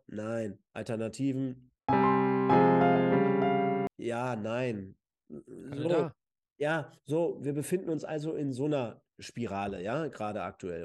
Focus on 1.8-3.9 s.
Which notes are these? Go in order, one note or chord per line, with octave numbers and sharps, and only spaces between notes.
C3 G3 G#5
C6
C3 F3 G#3 G#5
F5
F5
C#3 G3
F5